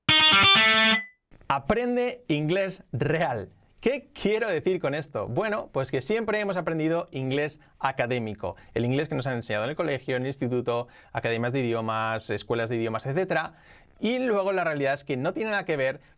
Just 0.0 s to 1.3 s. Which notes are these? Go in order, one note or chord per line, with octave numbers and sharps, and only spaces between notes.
D#4
D#4
G3
G4
A3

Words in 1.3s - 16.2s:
Aprende inglés real. ¿Qué quiero decir con esto? Bueno, pues que siempre hemos aprendido inglés académico, el inglés que nos han enseñado en el colegio, en el instituto, academias de idiomas, escuelas de idiomas, etc. Y luego la realidad es que no tiene nada que ver